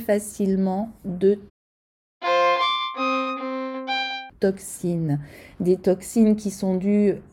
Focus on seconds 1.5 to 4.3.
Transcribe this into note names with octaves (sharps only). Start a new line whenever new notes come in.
F4 C5
C6 D6
C4 D#6
C4
G5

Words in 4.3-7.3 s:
toxines. Des toxines qui sont dues